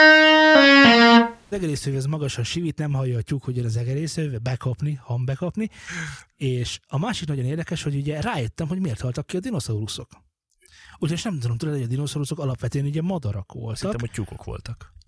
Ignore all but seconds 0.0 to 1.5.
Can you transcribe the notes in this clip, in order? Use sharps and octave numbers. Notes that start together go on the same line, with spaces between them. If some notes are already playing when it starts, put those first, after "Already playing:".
Already playing: D#4
C#4
A#3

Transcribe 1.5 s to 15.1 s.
egerészőv az magasan sivít, nem hallja a tyúk, hogy az egerészőv, bekapni, ham bekapni. És a másik nagyon érdekes, hogy ugye rájöttem, hogy miért haltak ki a dinoszauruszok. Ugyanis nem tudom, tudod, hogy a dinoszauruszok alapvetően ugye madarak voltak. Szerintem, hogy tyúkok voltak.